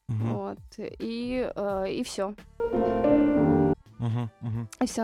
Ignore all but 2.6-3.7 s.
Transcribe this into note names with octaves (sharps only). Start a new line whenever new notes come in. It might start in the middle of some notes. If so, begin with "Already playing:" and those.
Already playing: A#4
A2 A3 C4 F4
D4
F2 D#3 G3 A#3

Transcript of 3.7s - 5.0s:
Угу, угу. И все.